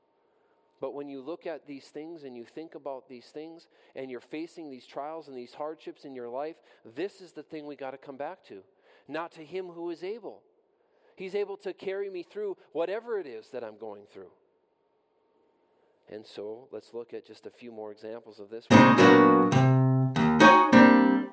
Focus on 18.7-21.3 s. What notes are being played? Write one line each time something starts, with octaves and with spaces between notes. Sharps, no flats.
A#2 C#3 G#3 C4 C#4 D#4
A#2 F#3 A#3 B3 D4 F#4
C3
D#2
D#4 F#4 C#5 G5 G#5
G3 A#3 C4 D4